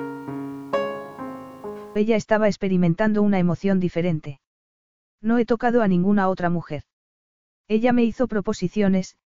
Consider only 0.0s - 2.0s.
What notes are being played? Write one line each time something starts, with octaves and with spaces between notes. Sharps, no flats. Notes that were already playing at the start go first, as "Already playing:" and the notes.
Already playing: C#3 A#4
C#3
G#3 C#5
C4
G#3